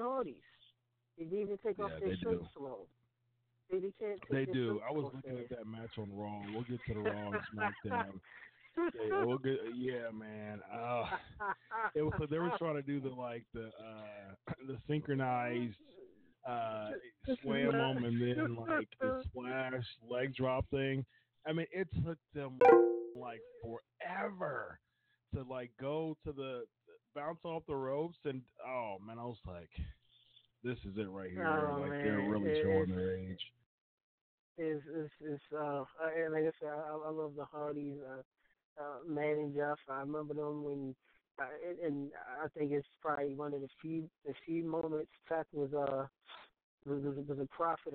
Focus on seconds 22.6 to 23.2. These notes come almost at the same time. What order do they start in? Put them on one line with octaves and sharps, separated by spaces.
B4 G5 A#4 F4